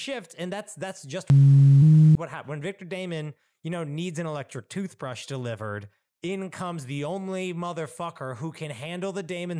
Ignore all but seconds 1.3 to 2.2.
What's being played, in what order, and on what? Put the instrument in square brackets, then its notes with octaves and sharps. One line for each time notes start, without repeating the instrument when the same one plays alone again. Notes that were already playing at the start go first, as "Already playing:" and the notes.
Already playing: [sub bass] C#3
D#3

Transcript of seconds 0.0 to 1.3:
shift. And that's that's just